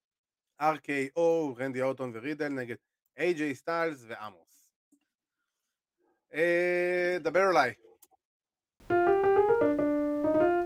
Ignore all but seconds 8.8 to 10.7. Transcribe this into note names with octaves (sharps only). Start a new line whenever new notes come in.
F4
G4
G4
G#4
A#4
D4
D4
D#4
D#4
F4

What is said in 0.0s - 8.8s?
RKO, רנדי אוטון ורידל נגד AJ סטיילס ועמוס. אה, דבר אליי.